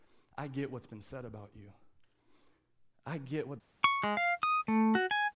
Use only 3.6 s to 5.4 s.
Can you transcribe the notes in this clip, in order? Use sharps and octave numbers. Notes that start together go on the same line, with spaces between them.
C#6
G#3
F5
D#6
A3
F#4
G#5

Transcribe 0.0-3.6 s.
I get what's been said about you. I get what